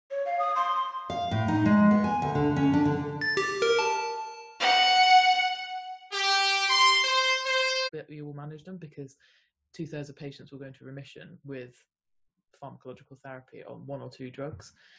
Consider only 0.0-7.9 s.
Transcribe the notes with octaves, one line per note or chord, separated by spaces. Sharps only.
C#5
F5
D#6
C6
F5
A2
D#4
G#3
B3
G#5
D2
D3
C#4
D4
D3
A6
G4
A#4
A5
F#5
G4
C6
C5
C5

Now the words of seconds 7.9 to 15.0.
you will manage them because two thirds of patients will go into remission with pharmacological therapy on one or two drugs.